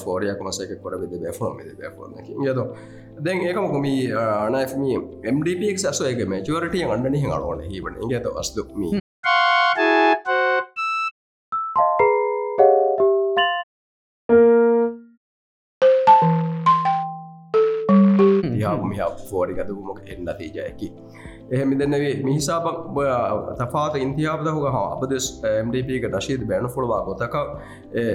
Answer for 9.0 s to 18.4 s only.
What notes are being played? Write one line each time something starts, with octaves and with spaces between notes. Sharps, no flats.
F5 F#5 C6 C#6
E4 F#4 G#4 G#5 A5
F#4 C5 F#5
E6
E6
D#5 F5 A5 C6
G#4 B4 A#5 B5 C7
G4 G#4 C#5 D#5 F5 F#5
G4 E5
F5 C6 A6 F7 F#7
A#3 A#4
C5
A5
E3
C6
G5
A4
G3
G4